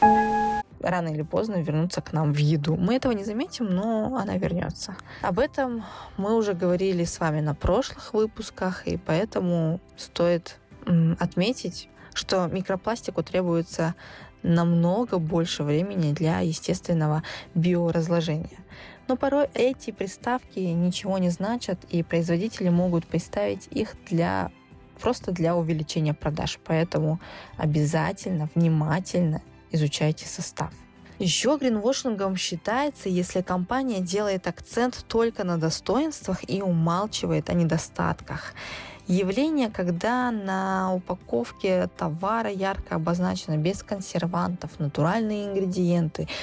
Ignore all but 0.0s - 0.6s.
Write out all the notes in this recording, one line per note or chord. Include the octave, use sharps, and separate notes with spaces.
A3 G#5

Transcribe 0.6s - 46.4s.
рано или поздно вернуться к нам в еду. Мы этого не заметим, но она вернется. Об этом мы уже говорили с вами на прошлых выпусках, и поэтому стоит отметить, что микропластику требуется намного больше времени для естественного биоразложения. Но порой эти приставки ничего не значат, и производители могут представить их для просто для увеличения продаж. Поэтому обязательно, внимательно изучайте состав. Еще гринвошингом считается, если компания делает акцент только на достоинствах и умалчивает о недостатках. Явление, когда на упаковке товара ярко обозначено без консервантов, натуральные ингредиенты,